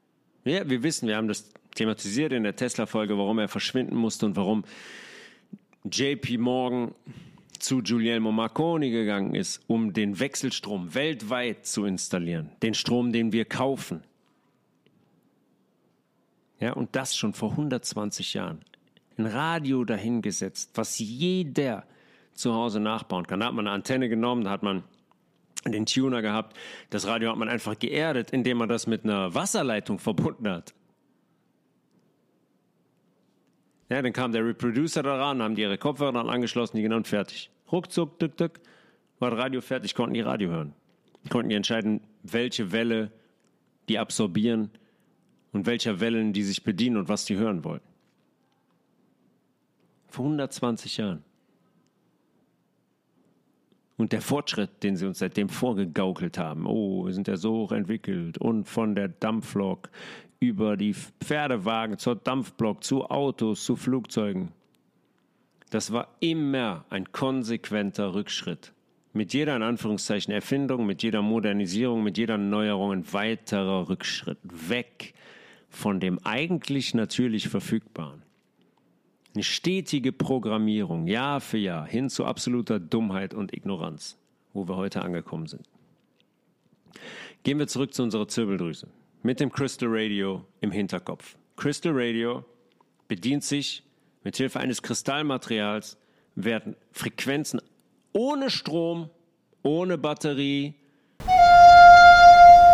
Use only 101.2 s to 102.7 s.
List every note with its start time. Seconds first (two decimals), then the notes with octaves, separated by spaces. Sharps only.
101.27 F#5
101.37 F5